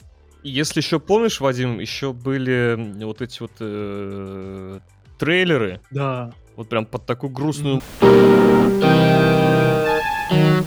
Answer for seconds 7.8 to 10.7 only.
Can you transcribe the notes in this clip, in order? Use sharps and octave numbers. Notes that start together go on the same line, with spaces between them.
B2 G3 A#3 C4 D#4 A#4
C3 E3 A#4 D#5 G5
G#5 A5
D#3 F#3